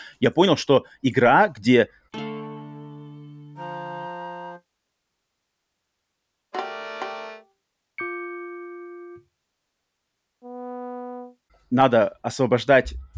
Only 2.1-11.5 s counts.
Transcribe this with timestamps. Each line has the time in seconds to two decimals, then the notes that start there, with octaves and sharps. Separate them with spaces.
2.14 D3 A3 A4 F5
3.57 F3 A#5
6.55 A3 F#4 G4 A#4 D5
7.02 G4
7.98 F4 D6 G6 C#7
10.44 B3